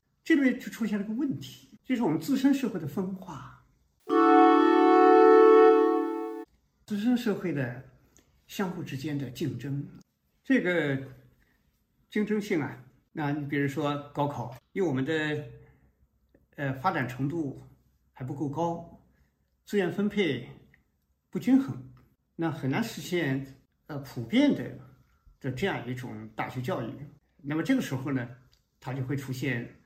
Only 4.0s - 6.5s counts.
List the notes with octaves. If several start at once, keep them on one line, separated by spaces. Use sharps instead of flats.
D4 E4 F#4 A4 C#6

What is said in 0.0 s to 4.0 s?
这里面就出现了个问题，就是我们自身社会的分化，